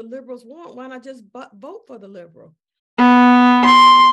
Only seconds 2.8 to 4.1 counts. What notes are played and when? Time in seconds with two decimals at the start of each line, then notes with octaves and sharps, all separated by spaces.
2.98 B3
3.65 C6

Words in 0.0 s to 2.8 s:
liberals want. Why not just vote for the liberal?